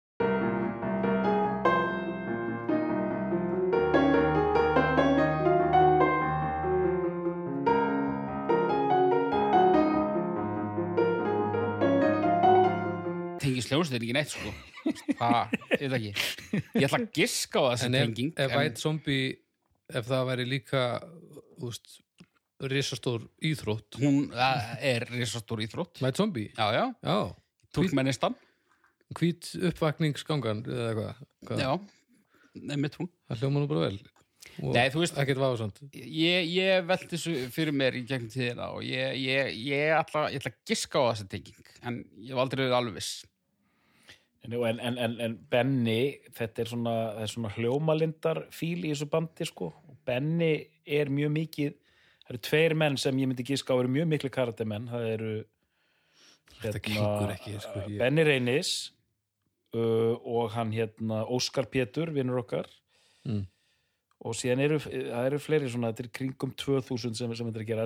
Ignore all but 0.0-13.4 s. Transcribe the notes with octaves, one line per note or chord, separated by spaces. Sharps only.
C2 A#4
A#2
A#2
C2
C2 A#4
C2 G#4 G#5
C2
F3 C5 C6
C2
F3
A#2
A#2
A#2 D#4 D#5
C2
C2
F3
F#3
D#2 A#4
D#3 C#4 C#5
D#2 A#4
D#3 G#4
D#2 A#4
D#2 C4 C5
D#2 C#4 C#5
D#3 D#4 D#5
F#3
F4 F5
D#2
F#4 F#5
D#3
D#3 C5 C6
D#2
D#2
F#3
F3
F3
F3
C#3
C#2 A#4 A#5
C#3
C#2
C#2
F3 A#4 A#5
C#3 G#4 G#5
C#3 F#4 F#5
C#3 A#4 A#5
C#2 G#4 G#5
F3 F#4 F#5
C#2 D#4 D#5
C#2
F3
G#2
G#2
F3
F3 A#4
G#2
G#4
G#2
A#4
G#2
F3 C#4 C#5
G#2 D#4 D#5
D#5
F3 F4 F5
G#2 F#4 F#5
F#5
F3 F4 F5
F3
F3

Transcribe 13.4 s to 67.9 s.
tengis hljómsveitin ekki neitt sko. Það, veit ekki. Ég ætla að giska á þessi En ef, tenging ef White Zombie ef það væri líka úst, risastór íþrótt. Hún er risastór íþrótt. White Zombie, Já, já, já. Túlkmennistan hvít uppvakningsgangan eða hvað, hvað? Já, nefnir hún. Það hljóma nú bara vel Nei, þú veist- ekkert vásamt ég, ég velti þessu fyrir mér í gegnum tíðina og ég, ég, ég, ætla, ég ætla að giska á þessa tenging en ég hef aldrei alveg viss En, en, en, en, en Benny, þetta er svona, það er svona hljómalindar fíl í þessu bandi sko. Og Benny er mjög mikið, það eru tveir menn sem ég myndi giska á eru mjög miklu karatemenn. Það eru gengur ekki, sko, ég- Benny Reynis uh, og hann hérna Óskar Pétur, vinnur okkar. Mm. Og síðan eru, það eru fleiri svona, þetta er kringum 2000 sem, sem þetta er að gera.